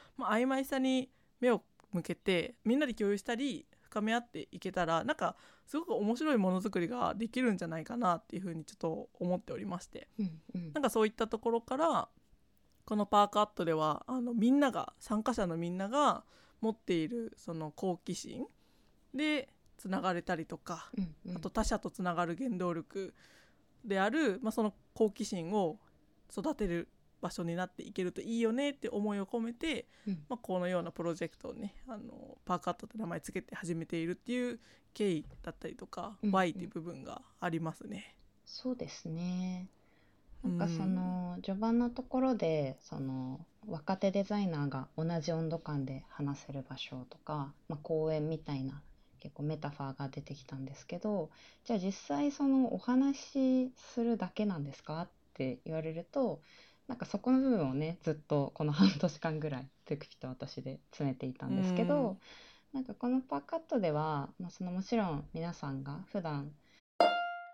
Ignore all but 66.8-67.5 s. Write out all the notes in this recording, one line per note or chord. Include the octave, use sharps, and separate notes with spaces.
F5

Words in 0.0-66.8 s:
まあ、曖昧さに目を向けてみんなで共有したり深め合っていけたらなんかすごく面白いものづくりができるんじゃないかなっていうふうにちょっと思っておりまして、うんうん、なんかそういったところからこのパークアットではあのみんなが参加者のみんなが持っているその好奇心でつながれたりとか、うんうん、あと他者とつながる原動力である、まあ、その好奇心を育てる場所になっていけるといいよねって思いを込めて、うん、まあ、このようなプロジェクトをねあのパーカットって名前つけて始めているっていう 経緯だったりとか、うん、Y っていう部分がありますね。そうですね。なんかその、序盤のところでその若手デザイナーが同じ温度感で話せる場所とか、まあ、公園みたいな結構メタファーが出てきたんですけどじゃあ実際そのお話しするだけなんですかって言われるとなんかそこの部分をねずっとこの半年間ぐらいトゥクピと私で詰めていたんですけど、ん、なんかこのパーカットでは、まあ、そのもちろん皆さんが普段